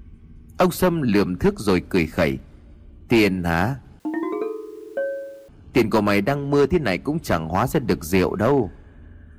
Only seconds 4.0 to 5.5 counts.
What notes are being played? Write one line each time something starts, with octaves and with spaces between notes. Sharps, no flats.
D#4
E4
F#4
G#4
A4
C#5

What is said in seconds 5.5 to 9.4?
Tiền của mày đang mưa thế này cũng chẳng hóa ra được rượu đâu.